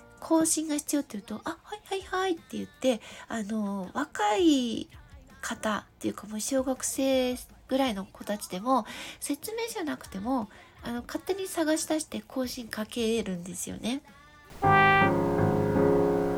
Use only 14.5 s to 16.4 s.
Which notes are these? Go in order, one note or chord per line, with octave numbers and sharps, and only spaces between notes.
G#1 G4
G#2 F3 G#3 C#4
G#1
G#2 F3 G#3 C#4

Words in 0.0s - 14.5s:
更新が必要って言うと、あ、はいはいはいって言って、あの、若い方っていうかもう小学生ぐらいの子たちでも説明じゃなくてもあの勝手に探し出して更新かけるんですよね。